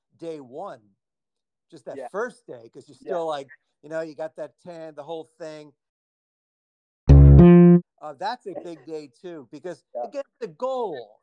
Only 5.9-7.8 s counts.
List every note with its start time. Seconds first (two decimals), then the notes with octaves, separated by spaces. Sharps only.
7.09 C#2
7.39 F3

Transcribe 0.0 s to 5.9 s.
Day one. Just that Yeah. first day, because you're still like, you know, you got that tan, the whole thing.